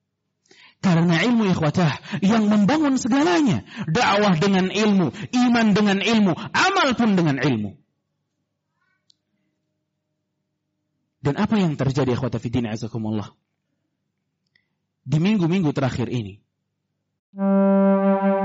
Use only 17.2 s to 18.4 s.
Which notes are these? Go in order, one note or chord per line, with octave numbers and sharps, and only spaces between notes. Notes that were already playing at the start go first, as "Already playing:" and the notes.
G3